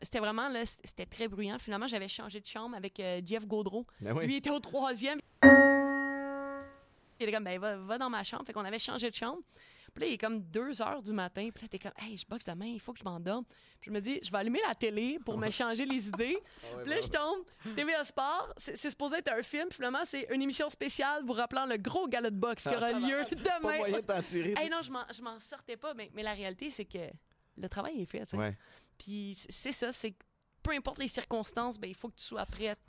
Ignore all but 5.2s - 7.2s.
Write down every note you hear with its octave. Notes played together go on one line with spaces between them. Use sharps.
C#4 A#6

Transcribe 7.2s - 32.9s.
Il était comme, ben, va, va dans ma chambre. Fait qu'on avait changé de chambre Puis là, il est comme 2 heures du matin. Puis là, t'es comme, hey, je boxe demain, il faut que je m'endorme. Puis je me dis, je vais allumer la télé pour me changer les idées. Puis là, je tombe, TVA Sport, c'est supposé être un film. Puis finalement, c'est une émission spéciale vous rappelant le gros galop de boxe qui aura lieu Pas demain. moyen de t'en tirer. Hey, non, je m'en- sortais pas. Mais, mais la réalité, c'est que le travail est fait. tu sais. Ouais. Puis c'est ça, c'est que peu importe les circonstances, ben, il faut que tu sois Ouais.